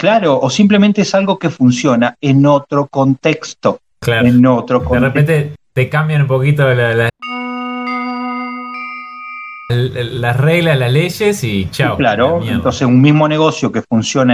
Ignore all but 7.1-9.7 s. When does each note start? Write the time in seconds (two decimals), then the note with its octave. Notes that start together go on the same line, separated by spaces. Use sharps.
7.22 B3 D#6 C#7 F7
7.87 D#6 C7
8.74 D7